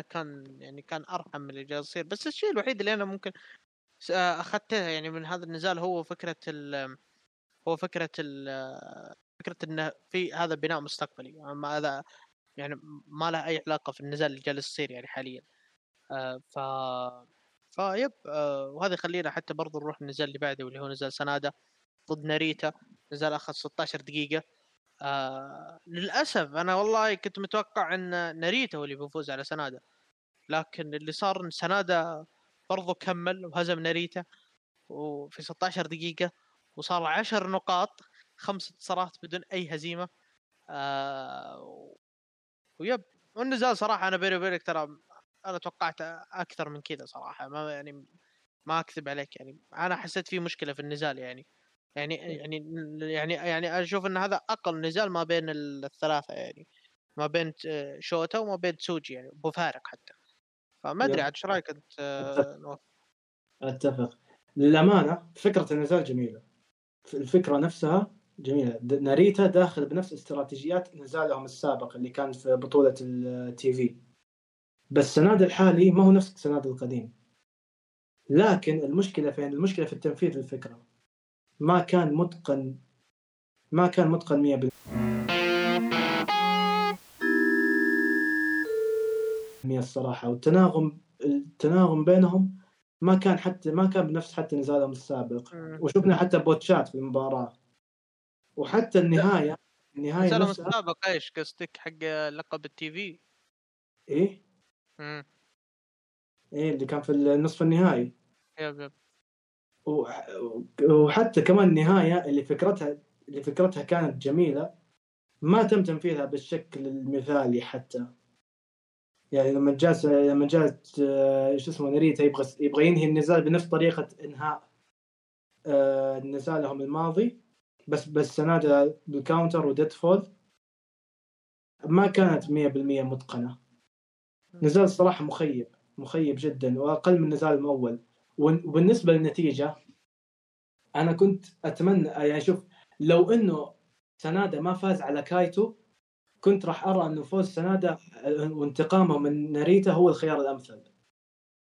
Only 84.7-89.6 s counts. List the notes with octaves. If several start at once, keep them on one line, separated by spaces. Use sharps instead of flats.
D2 B2
F3 A#3 F4
G#2 E3
F#3 G#4
B3 D#4 E4 G4 G#6 A6
A4 A#4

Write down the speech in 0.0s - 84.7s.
كان يعني كان أرحم من اللي جالس يصير. بس الشيء الوحيد اللي أنا ممكن أخذته يعني من هذا النزال هو فكرة ال هو فكرة ال فكرة إنه في هذا بناء مستقبلي. اما هذا يعني ما له أي علاقة في النزال اللي جالس يصير يعني حاليا. آه ف فيب آه وهذا يخلينا حتى برضو نروح النزال اللي بعده واللي هو نزال سنادا ضد ناريتا. نزال اخذ 16 دقيقة. آه للأسف أنا والله كنت متوقع إن ناريتا هو اللي بيفوز على سنادا. لكن اللي صار إن سنادا برضو كمل وهزم ناريتا وفي 16 دقيقة وصار 10 نقاط خمس انتصارات بدون أي هزيمة. آه ويب. والنزال صراحة أنا بيني وبينك ترى أنا توقعت أكثر من كذا صراحة. ما يعني ما أكذب عليك يعني. أنا حسيت في مشكلة في النزال يعني. يعني يعني يعني يعني أشوف إن هذا أقل نزال ما بين الثلاثة يعني. ما بين شوتا وما بين تسوجي يعني. بفارق حتى. فما أدري عاد إيش رأيك أنت؟ أتفق. أتفق. للأمانة فكرة النزال جميلة. الفكرة نفسها جميله ناريتا داخل بنفس استراتيجيات نزالهم السابق اللي كان في بطولة التي في بس سناد الحالي ما هو نفس سناد القديم. لكن المشكلة فين؟ المشكلة في التنفيذ الفكرة ما كان متقن ما كان متقن